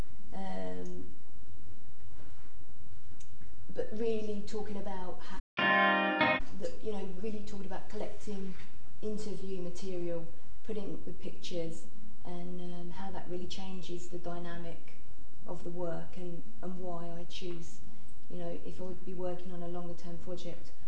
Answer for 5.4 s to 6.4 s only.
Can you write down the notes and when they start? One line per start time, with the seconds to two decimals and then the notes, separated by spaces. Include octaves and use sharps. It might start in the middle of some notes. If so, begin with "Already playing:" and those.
5.58 G3 C4 D#4 F4
6.21 C4 D#4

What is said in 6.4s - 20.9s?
the, you know, really talking about collecting interview material, putting with pictures, and um, how that really changes the dynamic of the work and, and why I choose, you know, if I would be working on a longer term project,